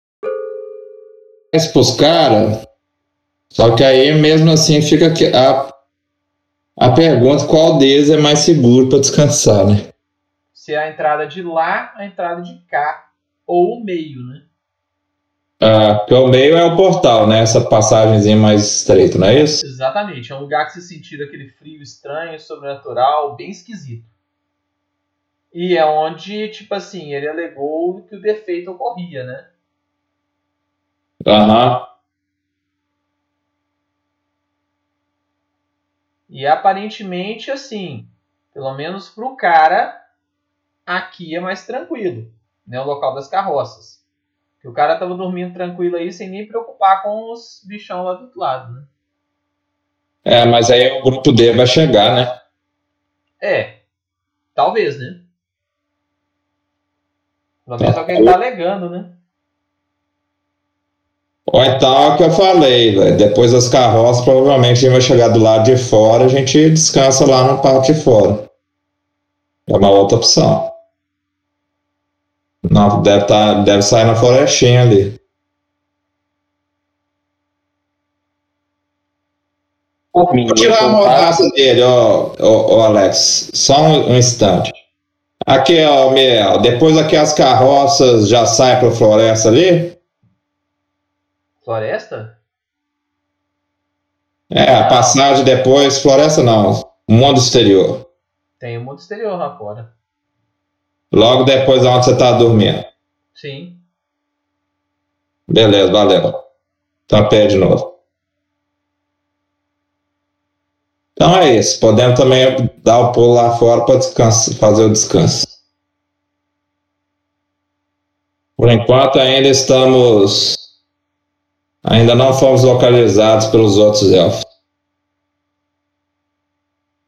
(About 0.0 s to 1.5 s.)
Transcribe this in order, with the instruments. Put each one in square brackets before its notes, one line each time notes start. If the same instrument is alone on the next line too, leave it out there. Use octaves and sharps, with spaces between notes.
[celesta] G#4 A4 C5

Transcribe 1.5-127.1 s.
isso pros caras. Só que aí mesmo assim fica a, a pergunta qual deles é mais seguro para descansar, né? Se é a entrada de lá, a entrada de cá, ou o meio, né? Ah, o meio é o portal, né? Essa passagemzinha mais estreita, não é isso? Exatamente, é um lugar que você sentir aquele frio estranho, sobrenatural, bem esquisito. E é onde, tipo assim, ele alegou que o defeito ocorria, né? Aham. E aparentemente, assim, pelo menos pro cara, aqui é mais tranquilo, né? O local das carroças. Que o cara tava dormindo tranquilo aí, sem nem preocupar com os bichão lá do outro lado, né? É, mas aí o grupo D vai chegar, né? É, talvez, né? Pelo menos é ele tá alegando, né? Ou então é o que eu falei, velho. Depois das carroças, provavelmente a gente vai chegar do lado de fora, a gente descansa lá no parque de fora. É uma outra opção. Não, deve, tá, deve sair na florestinha ali. Vou tirar a mordaça dele, ó, ó, ó, Alex. Só um, um instante. Aqui, ó, Miel. Depois aqui as carroças já saem pra floresta ali? Floresta? É, a passagem depois, floresta não. Mundo exterior. Tem o mundo exterior lá fora. Logo depois de onde você tá dormindo. Sim. Beleza, valeu. Então pé de novo. Então é isso. Podemos também dar o pulo lá fora para fazer o descanso. Por enquanto ainda estamos. Ainda não fomos localizados pelos outros elfos.